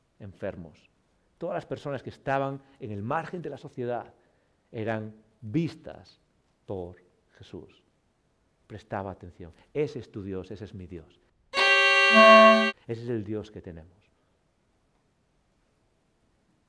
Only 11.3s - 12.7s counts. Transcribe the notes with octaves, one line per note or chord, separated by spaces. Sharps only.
G4 C#5
A3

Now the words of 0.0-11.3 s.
enfermos. Todas las personas que estaban en el margen de la sociedad eran vistas por Jesús. Prestaba atención. Ese es tu Dios, ese es mi Dios.